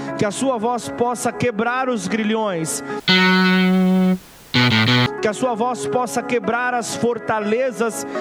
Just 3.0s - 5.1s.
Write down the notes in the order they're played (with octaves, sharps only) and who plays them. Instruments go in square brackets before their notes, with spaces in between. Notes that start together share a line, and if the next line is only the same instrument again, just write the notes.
[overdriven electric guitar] F#3
B2
A2
B2